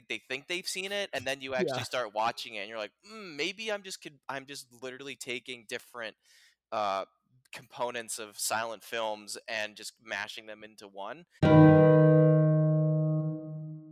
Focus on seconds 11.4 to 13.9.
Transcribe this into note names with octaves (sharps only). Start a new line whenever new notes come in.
D#3 B4